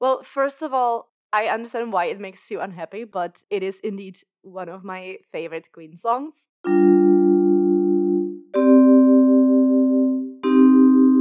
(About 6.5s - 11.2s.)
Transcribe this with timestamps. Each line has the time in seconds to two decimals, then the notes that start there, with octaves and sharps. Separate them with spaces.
6.64 G3 D4 F4
8.54 C4 G4 D5
10.43 C4 D#4 G4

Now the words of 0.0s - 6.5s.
Well, first of all, I understand why it makes you unhappy, but it is indeed one of my favorite Queen songs.